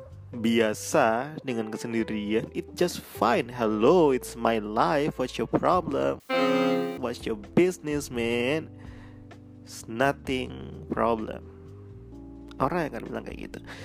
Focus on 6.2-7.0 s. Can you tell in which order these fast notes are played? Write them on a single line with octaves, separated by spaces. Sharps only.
C4 F3 C#3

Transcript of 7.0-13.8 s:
What's your business man? It's nothing problem. Orang akan bilang kayak gitu.